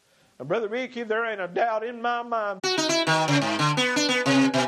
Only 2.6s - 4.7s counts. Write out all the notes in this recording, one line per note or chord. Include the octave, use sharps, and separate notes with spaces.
F#4
D#4
E4
D#3
C#3
G#2
D3
B3
D4
B3
C3
B2